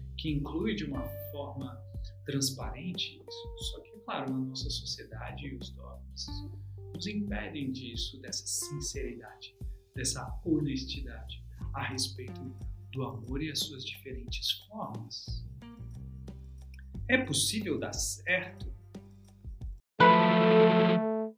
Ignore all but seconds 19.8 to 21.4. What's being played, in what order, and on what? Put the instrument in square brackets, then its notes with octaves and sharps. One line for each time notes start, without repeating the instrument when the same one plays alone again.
[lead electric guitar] F3 F#3 [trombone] A3 [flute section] A4 [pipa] B4